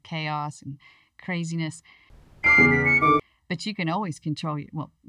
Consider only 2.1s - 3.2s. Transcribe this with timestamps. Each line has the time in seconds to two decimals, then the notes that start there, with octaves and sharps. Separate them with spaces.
2.44 D6 F6 C7 D7
2.58 E2 C#3 G#4
2.71 B6
2.85 C#7
3.02 D3 D#3 D6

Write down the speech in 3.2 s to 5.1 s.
But you can always control your, well,